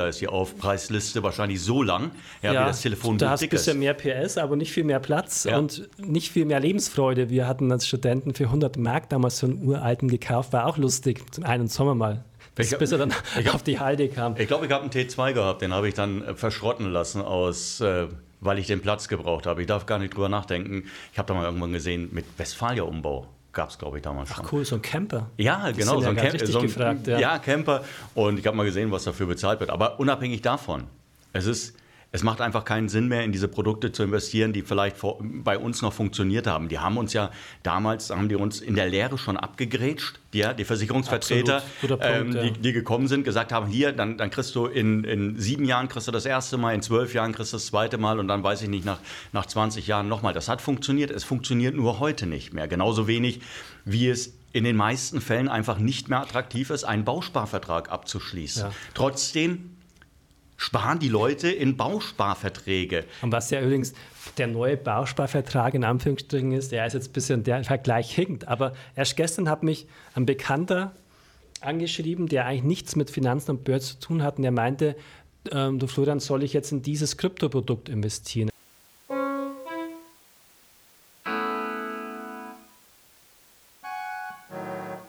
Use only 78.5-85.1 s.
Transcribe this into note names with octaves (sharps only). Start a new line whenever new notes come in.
C#4 C5
E4
A3 B3 C#4 E4
F#5 G#5 C#6 F#6
A2 D#3 F#3